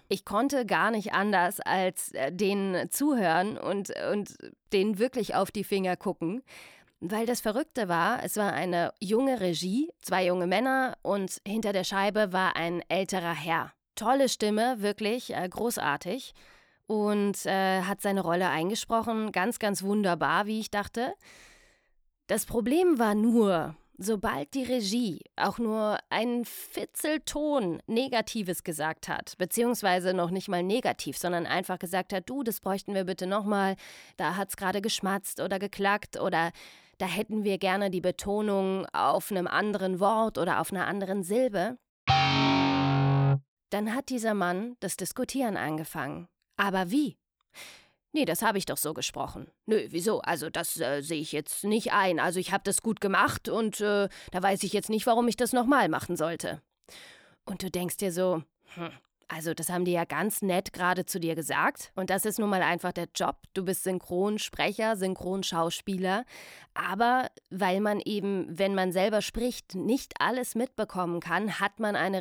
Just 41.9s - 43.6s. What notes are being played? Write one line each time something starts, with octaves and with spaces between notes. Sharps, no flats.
C#3 G5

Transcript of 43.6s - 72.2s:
dann hat dieser Mann das Diskutieren angefangen. Aber wie? Nee, das habe ich doch so gesprochen. Nö, wieso? Also das äh, sehe ich jetzt nicht ein. Also ich habe das gut gemacht und äh, da weiß ich jetzt nicht, warum ich das nochmal machen sollte. Und du denkst dir so, hm, also das haben die ja ganz nett gerade zu dir gesagt. Und das ist nun mal einfach der Job. Du bist Synchronsprecher, Synchronschauspieler. Aber weil man eben, wenn man selber spricht, nicht alles mitbekommen kann, hat man eine